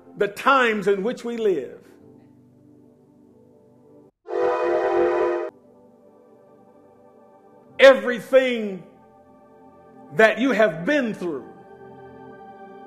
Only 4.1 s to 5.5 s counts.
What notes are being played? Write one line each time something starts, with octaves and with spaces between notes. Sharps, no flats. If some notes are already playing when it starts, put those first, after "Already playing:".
F4 G4 A4 B4 D#5